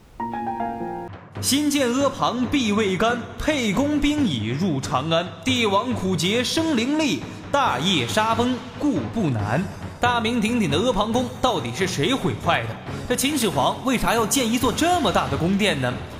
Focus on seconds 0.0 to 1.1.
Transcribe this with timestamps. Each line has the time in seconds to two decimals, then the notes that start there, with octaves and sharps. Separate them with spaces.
0.19 A#2 A#5
0.33 G#5
0.40 A#2
0.47 G5
0.59 A#3 F5 G#5
0.80 F3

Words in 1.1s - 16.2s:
新建阿房必未干，沛公兵已入长安。帝王苦节生灵力。大业沙崩故不难。大名鼎鼎的阿房宫到底是谁毁坏的？这秦始皇为啥要建一座这么大的宫殿呢？